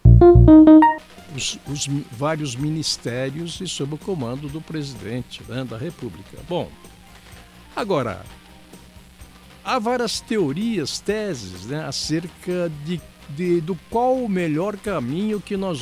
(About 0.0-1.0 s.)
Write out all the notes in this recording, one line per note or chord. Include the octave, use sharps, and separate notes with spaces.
A#1
F4
A#1
D#4
D#4
A#5